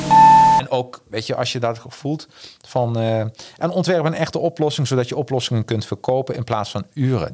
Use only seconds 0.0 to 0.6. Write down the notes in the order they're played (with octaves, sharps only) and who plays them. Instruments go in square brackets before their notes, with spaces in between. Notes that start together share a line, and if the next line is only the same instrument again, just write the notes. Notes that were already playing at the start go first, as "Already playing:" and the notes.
Already playing: [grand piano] D3 F#3 B3 D#4
[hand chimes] A5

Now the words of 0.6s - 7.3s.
En ook, weet je, als je dat voelt van... eh en ontwerp een echte oplossing, zodat je oplossingen kunt verkopen in plaats van uren.